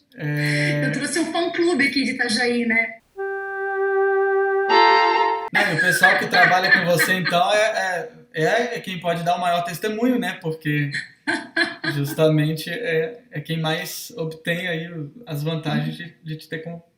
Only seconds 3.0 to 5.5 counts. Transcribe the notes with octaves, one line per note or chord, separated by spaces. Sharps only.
G4
F4 A4 A#5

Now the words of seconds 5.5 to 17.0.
Não, o pessoal que trabalha com você, então, é, é, é, quem pode dar o maior testemunho, né? Porque justamente é, é quem mais obtém aí as vantagens de, de te ter como